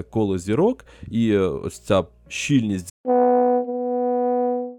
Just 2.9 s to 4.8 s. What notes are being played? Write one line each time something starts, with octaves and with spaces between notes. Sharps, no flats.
B3
B3